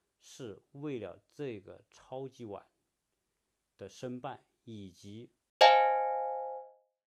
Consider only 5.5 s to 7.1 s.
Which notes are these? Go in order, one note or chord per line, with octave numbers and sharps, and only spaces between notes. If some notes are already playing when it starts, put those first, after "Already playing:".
C5 D#5 F5 G#5 A5